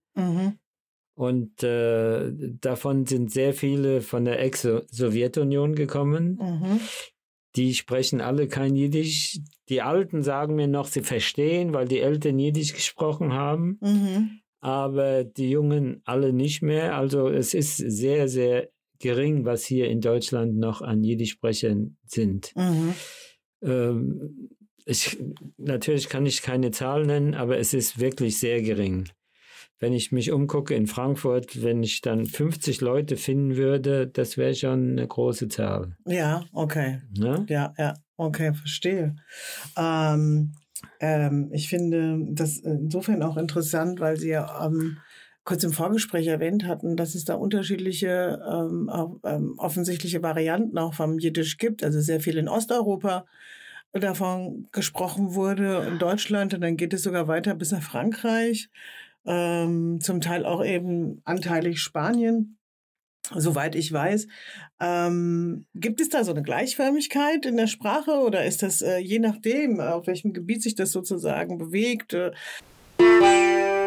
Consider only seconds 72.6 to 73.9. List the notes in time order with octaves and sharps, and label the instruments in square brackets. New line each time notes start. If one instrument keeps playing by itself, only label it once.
[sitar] A3 [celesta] F4
[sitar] G3 G4